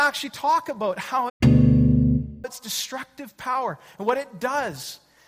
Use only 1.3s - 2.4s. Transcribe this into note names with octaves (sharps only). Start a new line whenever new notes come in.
D2 B2